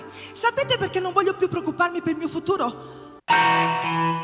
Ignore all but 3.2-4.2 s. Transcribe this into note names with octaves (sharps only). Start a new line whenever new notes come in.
E3 F#4 A#5 G6
E3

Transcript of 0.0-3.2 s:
Sapete perché non voglio più preoccuparmi per il mio futuro?